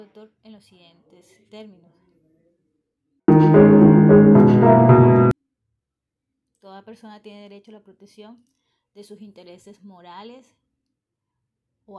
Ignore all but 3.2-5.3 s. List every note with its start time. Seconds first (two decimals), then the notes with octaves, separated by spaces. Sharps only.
3.28 D#3
3.54 G#3 C#4
3.82 D#3
4.09 G#3 C#4
4.35 B2
4.62 A#3 E4
4.89 B2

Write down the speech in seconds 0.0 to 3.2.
autor en los siguientes términos.